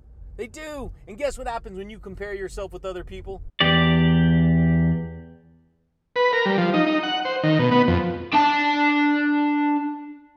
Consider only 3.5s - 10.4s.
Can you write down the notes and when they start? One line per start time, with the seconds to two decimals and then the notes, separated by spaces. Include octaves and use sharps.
3.60 E2 G4 D5
6.16 B4
6.33 A#4
6.46 G3
6.58 F3
6.74 D#4
6.86 D#4
7.03 F#5
7.25 C5
7.43 D#3
7.59 B2
7.71 B3
7.87 F2
8.33 D4 A5